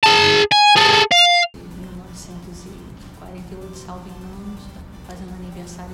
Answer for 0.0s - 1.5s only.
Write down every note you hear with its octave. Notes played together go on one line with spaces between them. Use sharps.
G#4 A5
G#5
G#4 A4
F5